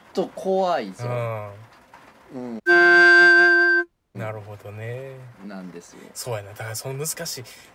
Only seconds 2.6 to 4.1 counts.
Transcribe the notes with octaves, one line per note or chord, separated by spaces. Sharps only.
F4 G6